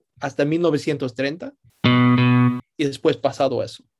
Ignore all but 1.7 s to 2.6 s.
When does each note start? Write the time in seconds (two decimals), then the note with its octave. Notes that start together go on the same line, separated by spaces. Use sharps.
1.85 B2
2.18 B2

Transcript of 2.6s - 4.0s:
y después pasado eso.